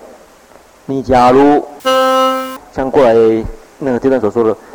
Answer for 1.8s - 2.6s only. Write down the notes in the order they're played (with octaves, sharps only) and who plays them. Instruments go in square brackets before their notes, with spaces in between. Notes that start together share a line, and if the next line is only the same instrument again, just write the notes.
[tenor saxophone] C4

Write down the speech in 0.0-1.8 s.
你假如